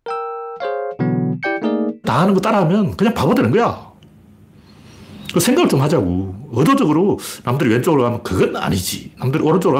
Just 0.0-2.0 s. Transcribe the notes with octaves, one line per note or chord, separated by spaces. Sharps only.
A#4 G5 E6
G#4 C5 C#5 F5
B2 D3 E3 F#3 B3
E4 G4 D5 G5 G6 C#7
A3 A#3 D#4 G#4 A#4 D5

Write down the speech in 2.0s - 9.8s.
다 하는 거 따라하면 그냥 바보 되는 거야. 그 생각을 좀 하자고. 의도적으로 남들이 왼쪽으로 가면 그건 아니지. 남들이 오른쪽으로